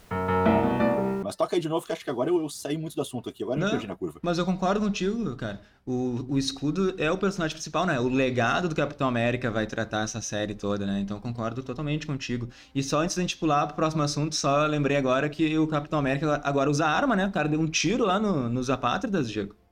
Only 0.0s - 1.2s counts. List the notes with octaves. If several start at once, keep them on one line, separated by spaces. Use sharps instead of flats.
F#2
F#2
C2 E5
B2
C2 D5
G3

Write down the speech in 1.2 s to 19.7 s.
Mas toca aí de novo, que acho que agora eu, eu saí muito do assunto aqui, agora Não, eu perdi na curva. Mas eu concordo contigo, cara. O, o escudo é o personagem principal, né? O legado do Capitão América vai tratar essa série toda, né? Então eu concordo totalmente contigo. E só antes da gente pular pro próximo assunto, só lembrei agora que o Capitão América agora usa arma, né? O cara deu um tiro lá no, nos apátridas, Diego.